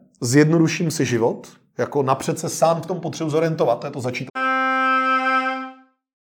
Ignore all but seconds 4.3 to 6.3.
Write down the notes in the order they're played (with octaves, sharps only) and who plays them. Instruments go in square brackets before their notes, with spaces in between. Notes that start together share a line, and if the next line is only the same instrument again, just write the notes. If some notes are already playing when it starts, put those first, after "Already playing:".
[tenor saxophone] C4